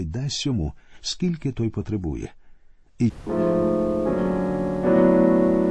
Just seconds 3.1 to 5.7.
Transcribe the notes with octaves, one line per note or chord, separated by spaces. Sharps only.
G#2 F3 A3
D3 F#3 A#3 C#4
A2 F#3 B3 D4 F#4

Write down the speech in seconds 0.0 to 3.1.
дасть йому, скільки той потребує. І